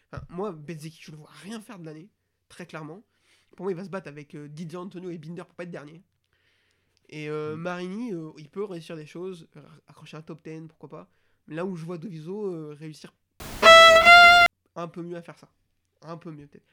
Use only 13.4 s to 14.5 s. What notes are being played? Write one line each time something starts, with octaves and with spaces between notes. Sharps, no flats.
E5
F5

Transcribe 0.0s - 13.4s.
Moi, Bezzecchi, je le vois rien faire de l'année, très clairement. Pour moi, il va se battre avec euh, Didier Antonio et Binder pour pas être dernier. Et euh, Mm. Marini, euh, il peut réussir des choses, accrocher un top 10, pourquoi pas. Mais là où je vois Doviso euh, réussir